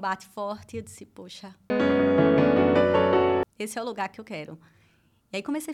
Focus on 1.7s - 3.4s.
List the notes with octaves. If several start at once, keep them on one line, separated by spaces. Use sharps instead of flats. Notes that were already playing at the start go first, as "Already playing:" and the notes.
Already playing: G#3 B3
F#2 C#4
B3
F#2
E3 A3 C#4
E3 B3 D4
F#2 D4 F#4
F#3 B4 D5
F#2 A4 C#5
F#2 F#4 A4